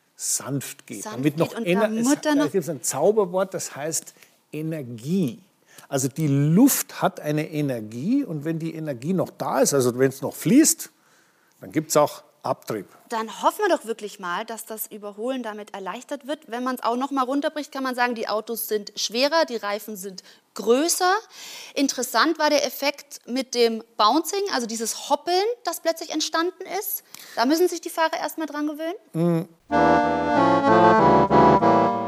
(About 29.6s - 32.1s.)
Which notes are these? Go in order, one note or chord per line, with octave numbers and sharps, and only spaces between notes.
E2 E3 A#3 D4
E2 E3
A#3
A2 F3 A3 C#4
A2 F3 A3
A3
D2 C#3 E3 G3
D2 C#3 E3 G3
A2 E3 G3 A#3
A2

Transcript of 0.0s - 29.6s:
sanft geht. Sanft damit noch, geht Ener es, da gibt es ein Zauberwort, das heißt Energie. Also die Luft hat eine Energie und wenn die Energie noch da ist, also wenn es noch fließt, dann gibt es auch Abtrieb. Dann hoffen wir doch wirklich mal, dass das Überholen damit erleichtert wird. Wenn man es auch noch mal runterbricht, kann man sagen, die Autos sind schwerer, die Reifen sind größer. Interessant war der Effekt mit dem Bouncing, also dieses Hoppeln, das plötzlich entstanden ist. Da müssen sich die Fahrer erst mal dran gewöhnen.